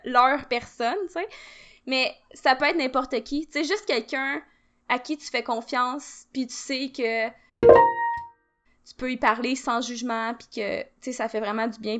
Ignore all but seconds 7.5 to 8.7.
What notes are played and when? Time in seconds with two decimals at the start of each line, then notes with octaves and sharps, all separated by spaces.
7.63 A#4
7.69 C5
7.75 A#5